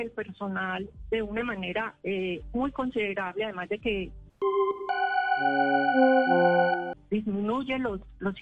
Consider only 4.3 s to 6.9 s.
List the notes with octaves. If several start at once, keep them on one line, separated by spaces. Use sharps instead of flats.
G4 C6
F#5 G5 F#6
C#3
C4
F3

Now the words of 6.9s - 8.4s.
disminuye los, los